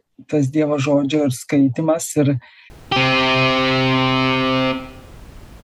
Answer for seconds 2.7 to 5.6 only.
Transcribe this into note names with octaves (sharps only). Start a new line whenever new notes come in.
C4 G4